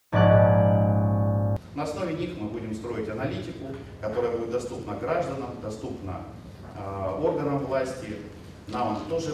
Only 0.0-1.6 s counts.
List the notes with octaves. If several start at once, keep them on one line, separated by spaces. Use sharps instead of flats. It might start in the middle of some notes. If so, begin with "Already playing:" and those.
A#1 G#2 C#4 D5 D6 F#6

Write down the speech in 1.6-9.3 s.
На основе них мы будем строить аналитику, которая будет доступна гражданам, доступна э, органам власти. Нам тоже